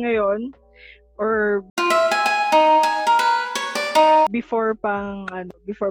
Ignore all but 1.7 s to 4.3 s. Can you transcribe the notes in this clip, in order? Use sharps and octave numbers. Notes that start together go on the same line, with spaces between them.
F4
E5
G#5
G#5
D#4
G#5
A#4
B4
C#5
D5
D#4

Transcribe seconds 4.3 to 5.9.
before pang ano before